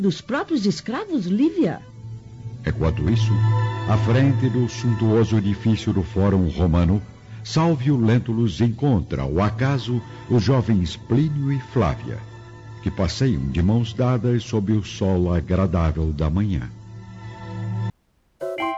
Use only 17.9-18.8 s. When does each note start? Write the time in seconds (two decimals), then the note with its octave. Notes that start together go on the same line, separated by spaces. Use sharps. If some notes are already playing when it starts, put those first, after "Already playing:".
18.41 F#4 C5 C#5 E5
18.58 E4 E5 G5 C6 C7 D7 F#7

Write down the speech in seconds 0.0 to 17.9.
dos próprios escravos, Lívia. Enquanto isso, à frente do suntuoso edifício do Fórum Romano, Salvio Lentulus encontra, ao acaso, os jovens Plínio e Flávia, que passeiam de mãos dadas sob o sol agradável da manhã.